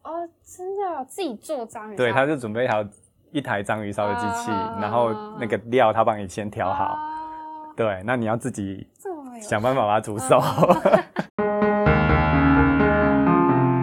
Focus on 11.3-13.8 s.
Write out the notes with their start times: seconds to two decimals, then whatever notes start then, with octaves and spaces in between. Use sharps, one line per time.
11.38 G#3
11.62 G#3
11.86 D#2
12.09 D#2
12.33 C#3
12.56 D#2
12.79 G#3
13.02 C#3
13.26 F3
13.49 C3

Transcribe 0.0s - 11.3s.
哦，真的自己做章鱼烧？对，他就准备好一台章鱼烧的机器，然后那个料他帮你先调好。对，那你要自己想办法把它煮熟。